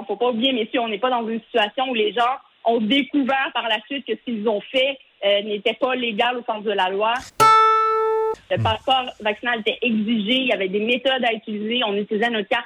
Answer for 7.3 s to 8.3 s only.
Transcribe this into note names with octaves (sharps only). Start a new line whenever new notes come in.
A4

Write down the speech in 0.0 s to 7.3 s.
ne faut pas oublier, messieurs, on n'est pas dans une situation où les gens ont découvert par la suite que ce qu'ils ont fait euh, n'était pas légal au sens de la loi.